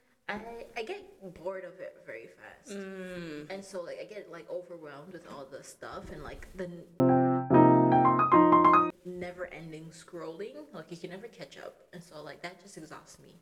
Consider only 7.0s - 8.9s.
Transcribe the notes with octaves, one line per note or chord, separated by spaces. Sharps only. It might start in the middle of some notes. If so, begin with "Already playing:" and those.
Already playing: C3 F3 C4
G5
C3 F3 A#3 D#4
G5
C6
D#6
F3 D#4 C6
C6
C6
D#6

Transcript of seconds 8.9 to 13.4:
never-ending scrolling. Like you can never catch up, and so like that just exhausts me.